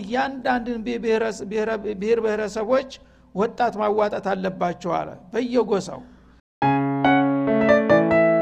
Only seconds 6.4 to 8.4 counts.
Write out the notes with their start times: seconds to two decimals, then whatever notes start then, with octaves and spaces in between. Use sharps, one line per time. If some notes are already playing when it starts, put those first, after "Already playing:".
6.62 C#3 G#5
7.04 C#4 F#5
7.47 A3
7.61 E5
7.69 D5
7.89 E3 D5
8.11 E5